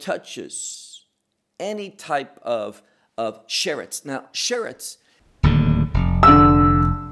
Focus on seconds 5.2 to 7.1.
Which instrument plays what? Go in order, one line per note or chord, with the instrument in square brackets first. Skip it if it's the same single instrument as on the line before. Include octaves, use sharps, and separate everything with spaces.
[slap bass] D1 D#2 D3
F1
[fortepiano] D3 E6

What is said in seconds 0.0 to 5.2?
touches any type of, of sherets. Now, sherets